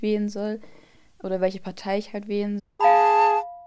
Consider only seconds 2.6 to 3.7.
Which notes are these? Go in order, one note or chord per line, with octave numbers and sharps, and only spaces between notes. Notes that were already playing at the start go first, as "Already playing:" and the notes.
G#4 F5 A5 B5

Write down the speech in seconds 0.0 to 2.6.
wählen soll oder welche Partei ich halt wählen